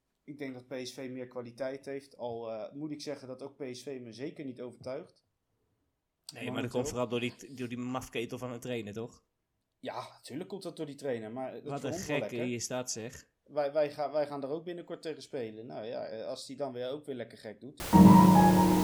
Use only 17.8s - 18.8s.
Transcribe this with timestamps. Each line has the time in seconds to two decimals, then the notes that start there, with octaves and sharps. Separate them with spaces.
17.93 G#1 F#2 C#3 A#5
18.06 B5
18.14 A#5
18.35 G#5
18.56 A#5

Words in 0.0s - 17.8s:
Ik denk dat PSV meer kwaliteit heeft. Al eh, moet ik zeggen dat ook PSV me zeker niet overtuigt. Nee, Maar maar dat komt vooral door die, door die mafketel van het trainen, toch? Ja, natuurlijk komt dat door die trainer. Maar dat Wat een gek hier staat, zeg. Wij, wij, gaan, wij gaan er ook binnenkort tegen spelen. Nou ja, als hij dan weer ook weer lekker gek doet.